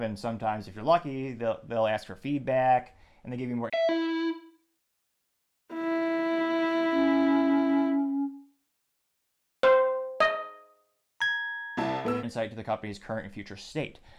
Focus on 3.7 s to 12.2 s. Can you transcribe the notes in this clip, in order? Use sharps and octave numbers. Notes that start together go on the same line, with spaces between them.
E5
E4
E4
C#4
C5
D#5
A#5 G#6
C2 E4 A5
A2 B3 E6